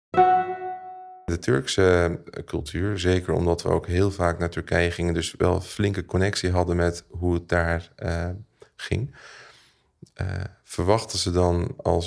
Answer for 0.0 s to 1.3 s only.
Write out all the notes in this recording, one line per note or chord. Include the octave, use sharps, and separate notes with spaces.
F#4 E5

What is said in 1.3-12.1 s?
de Turkse cultuur, zeker omdat we ook heel vaak naar Turkije gingen, dus wel flinke connectie hadden met hoe het daar ging uh, verwachten ze dan als